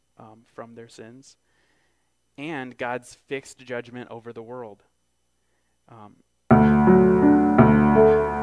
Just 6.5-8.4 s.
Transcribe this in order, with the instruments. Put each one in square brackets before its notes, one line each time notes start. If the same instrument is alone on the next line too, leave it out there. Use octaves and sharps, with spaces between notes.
[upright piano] D2
F#3
D4
D2
A3